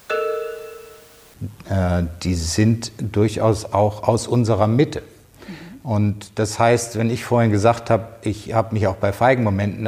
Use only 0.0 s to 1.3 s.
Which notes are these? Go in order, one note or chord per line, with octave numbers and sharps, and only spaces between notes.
A4 A#4 D#5 E6 F#6